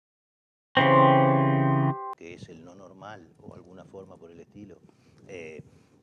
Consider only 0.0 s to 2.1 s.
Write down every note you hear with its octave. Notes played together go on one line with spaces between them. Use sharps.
C#3 E3 C4 G4 C5